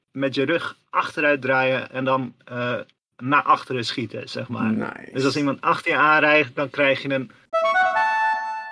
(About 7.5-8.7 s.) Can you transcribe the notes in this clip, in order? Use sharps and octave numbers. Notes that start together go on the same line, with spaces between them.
E5
C#6
F#5
E5
A5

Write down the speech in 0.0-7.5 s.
met je rug achteruit draaien en dan eh, naar achteren schieten, zeg maar. Nice. Dus als iemand achter je aanrijdt, dan krijg je een